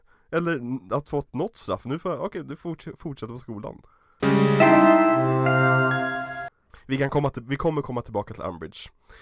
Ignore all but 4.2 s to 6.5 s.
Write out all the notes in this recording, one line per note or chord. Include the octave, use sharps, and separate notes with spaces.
C#3 G3 G#3
D#4 E4 E5 G5 A5 C6 B6
C3
F5
G#6